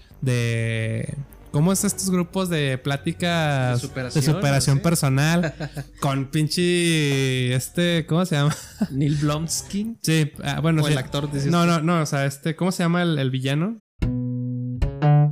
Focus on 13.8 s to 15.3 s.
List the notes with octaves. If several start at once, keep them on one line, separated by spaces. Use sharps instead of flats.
B2
C#3
D3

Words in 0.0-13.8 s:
de... ¿Cómo es estos grupos de pláticas De superación, de superación ¿sí? personal? con pinche... Este... ¿Cómo se llama? Neil Blomsky. Sí, ah, bueno, O sí. el actor, No, no, no, o sea, este, ¿cómo se llama el, el villano?